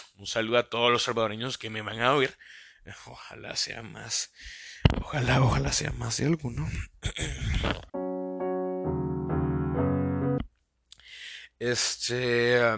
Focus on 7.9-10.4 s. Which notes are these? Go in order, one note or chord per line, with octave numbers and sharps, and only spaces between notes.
F#3 C#4 F#4 C#5
F#3 C#4 F#4 C#5
D#2 C#3 F#3
D#2 C#3 F#3
F#2 C#3 B3
C#3 B3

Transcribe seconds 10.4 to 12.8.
Este,